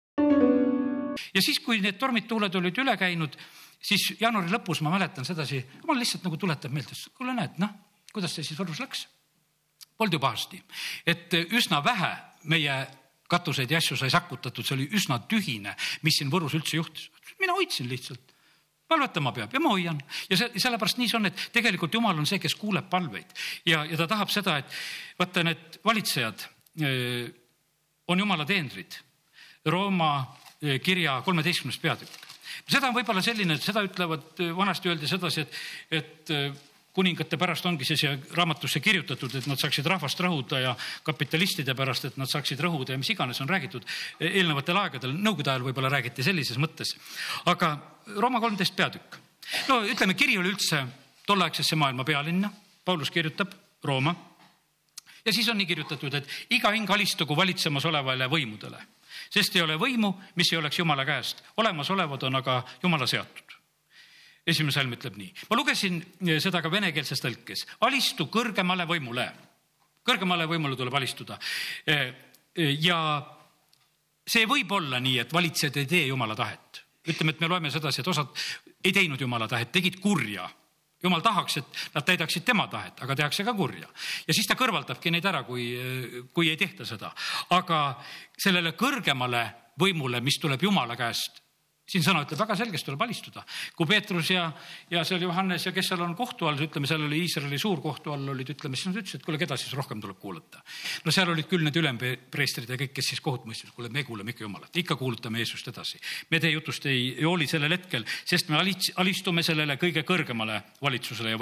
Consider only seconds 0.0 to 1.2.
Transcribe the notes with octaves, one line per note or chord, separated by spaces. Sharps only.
D4
C#4
B3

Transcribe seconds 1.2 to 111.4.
ja siis, kui need tormid, tuuled olid üle käinud, siis jaanuari lõpus ma mäletan sedasi, jumal lihtsalt nagu tuletab meelde, kuule näed, noh, kuidas see siis Võrus läks. Polnud ju pahasti, et üsna vähe meie katuseid ja asju sai sakutatud, see oli üsna tühine, mis siin Võrus üldse juhtus. mina hoidsin lihtsalt palvetama peab ja ma hoian ja see, sellepärast nii see on, et tegelikult jumal on see, kes kuuleb palveid ja, ja ta tahab seda, et vaata need valitsejad on jumala teenrid. Rooma kirja kolmeteistkümnes peatükk. seda on võib-olla selline, et seda ütlevad, vanasti öeldi sedasi, et, et kuningate pärast ongi see siia raamatusse kirjutatud, et nad saaksid rahvast rõhuda ja kapitalistide pärast, et nad saaksid rõhuda ja mis iganes on räägitud eelnevatel aegadel, nõukogude ajal võib-olla räägiti sellises mõttes. aga Rooma kolmteist peatükk, no ütleme, kiri oli üldse tolleaegsesse maailma pealinna, Paulus kirjutab Rooma ja siis on nii kirjutatud, et iga hing alistugu valitsemas olevale võimudele, sest ei ole võimu, mis ei oleks jumala käest, olemasolevad on aga jumala seatud. esimene salm ütleb nii, ma lugesin seda ka venekeelses tõlkes, alistu kõrgemale võimule. kõrgemale võimule tuleb alistuda. ja see võib olla nii, et valitsejad ei tee jumala tahet. ütleme, et me loeme sedasi, et osad ei teinud jumala tahet, tegid kurja jumal tahaks, et nad täidaksid tema tahet, aga tehakse ka kurja. ja siis ta kõrvaldabki neid ära, kui, kui ei tehta seda. aga sellele kõrgemale võimule, mis tuleb jumala käest, siin sõna ütleb väga selgesti, tuleb alistuda. kui Peetrus ja, ja seal Johannes ja kes seal on kohtu all, ütleme, seal oli Iisraeli suur kohtu all olid, ütleme, siis nad ütlesid, et kuule, keda siis rohkem tuleb kuulata. no seal olid küll need ülempreestrid ja kõik, kes siis kohut mõistsid, kuule, me kuulame ikka Jumalat, ikka kuulutame Jeesust edasi. me teie jutust ei hooli sellel hetkel, sest me alistume sellele kõige kõrgemale valitsusele ja